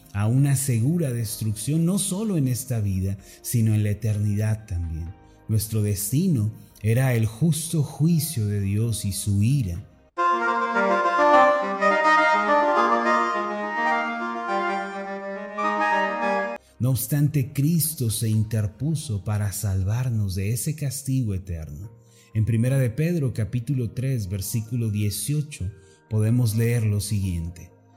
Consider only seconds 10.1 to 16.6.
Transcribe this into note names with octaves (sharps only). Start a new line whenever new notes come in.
F4 C5
A#3
A#4
A#3 C5
A#3 C5
G3 A#4
F4 C5
F4 C5
D4 D5
C4 D5
C4
G3
G3
D#5
D#4 F5
D#4 D#5
D#4 F5
D#5
G#3
D4 D5
F4
G4
A#3 G#4
A#3 D5
F4 D#5
F4
G#3
G#3
D#4
A#3
G5
A#3 F5
A#3
F4
F4
G3 G5
G3 F5
G5
G3
G3
G3
G3
G#3
G#3
D6
D#4 D#6
D#4 G#5
G3 A#5
A#3
G3 G#5
A#3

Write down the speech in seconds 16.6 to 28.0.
No obstante, Cristo se interpuso para salvarnos de ese castigo eterno. En Primera de Pedro capítulo 3 versículo 18 podemos leer lo siguiente: